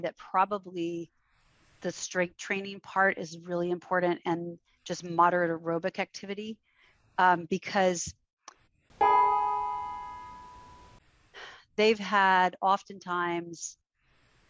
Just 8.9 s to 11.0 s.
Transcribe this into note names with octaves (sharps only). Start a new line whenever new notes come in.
G#4 A5 B5 D#6